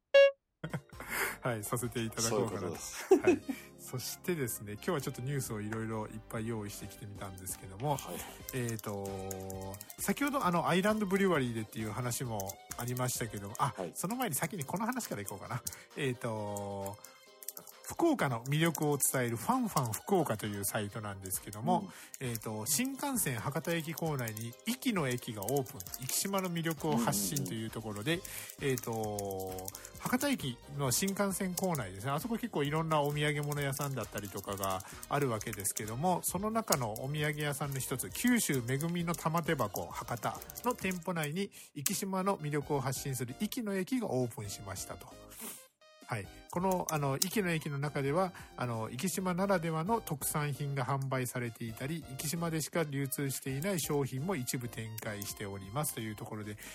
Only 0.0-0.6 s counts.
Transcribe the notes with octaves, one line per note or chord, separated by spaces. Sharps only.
C#5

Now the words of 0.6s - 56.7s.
はい、させていただここうかなと。はい。そしてですね、今日はちょっとニュースをいろいろいっぱい用意してきてみたんですけども、はい。えっ、と、先ほどあの、アイランドブリュワリーでっていう話もありましたけども、あ、はいその前に先にこの話からいこうかな。えっ、と、福岡の魅力を伝えるファンファン福岡というサイトなんですけども、えっ、と、新幹線博多駅構内に、壱岐の駅がオープン、壱岐島の魅力を発信というところで、えっ、と、博多駅の新幹線構内ですね、あそこ結構いろんなお土産物屋さんだったりとかがあるわけですけども、その中のお土産屋さんの一つ、九州めぐみの玉手箱博多の店舗内に、壱岐島の魅力を発信する壱岐の駅がオープンしましたと。はい。この、あの、壱岐の駅の中では、あの、壱岐島ならではの特産品が販売されていたり、壱岐島でしか流通していない商品も一部展開しておりますというところで、